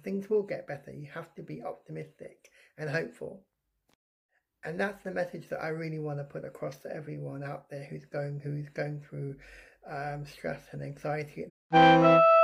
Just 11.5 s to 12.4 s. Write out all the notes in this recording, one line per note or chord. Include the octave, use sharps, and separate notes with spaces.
E3 C4 G5
E5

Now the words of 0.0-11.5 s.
things will get better. You have to be optimistic and hopeful. And that's the message that I really want to put across to everyone out there who's going who's going through um, stress and anxiety at